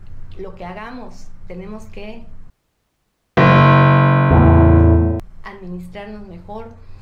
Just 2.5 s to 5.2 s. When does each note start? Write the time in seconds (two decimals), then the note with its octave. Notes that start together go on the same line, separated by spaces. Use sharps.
3.37 F#1
4.31 E2 A2